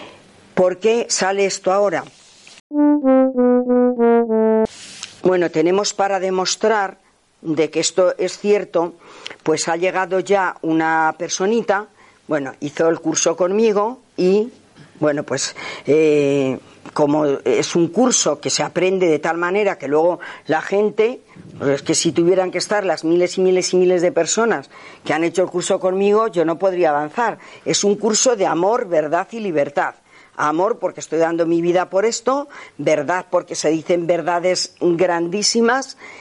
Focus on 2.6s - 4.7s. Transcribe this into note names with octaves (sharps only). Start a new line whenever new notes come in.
D4
C4
B3
B3
A#3
A3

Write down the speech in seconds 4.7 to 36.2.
Bueno, tenemos para demostrar de que esto es cierto, pues ha llegado ya una personita, bueno, hizo el curso conmigo y, bueno, pues eh, como es un curso que se aprende de tal manera que luego la gente, pues es que si tuvieran que estar las miles y miles y miles de personas que han hecho el curso conmigo, yo no podría avanzar. Es un curso de amor, verdad y libertad. Amor porque estoy dando mi vida por esto, verdad porque se dicen verdades grandísimas